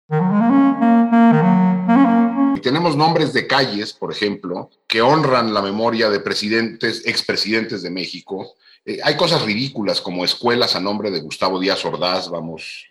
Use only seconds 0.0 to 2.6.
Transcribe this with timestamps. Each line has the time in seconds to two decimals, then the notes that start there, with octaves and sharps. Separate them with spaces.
0.11 D#3
0.20 F#3
0.31 G#3
0.41 A#3
0.50 C#4
0.81 A#3
1.12 A#3
1.32 D#3
1.42 F#3
1.88 A#3
1.96 C#4
2.05 A#3
2.34 C#4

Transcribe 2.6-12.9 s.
Y tenemos nombres de calles, por ejemplo, que honran la memoria de presidentes, expresidentes de México. Eh, hay cosas ridículas como escuelas a nombre de Gustavo Díaz Ordaz, vamos.